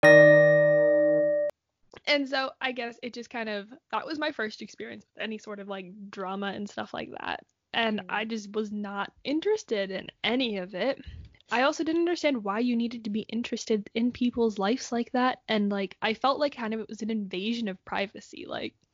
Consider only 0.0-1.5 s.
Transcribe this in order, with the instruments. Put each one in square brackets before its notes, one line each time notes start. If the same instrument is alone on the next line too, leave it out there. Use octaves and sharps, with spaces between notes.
[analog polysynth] D#3 [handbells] D5 A#6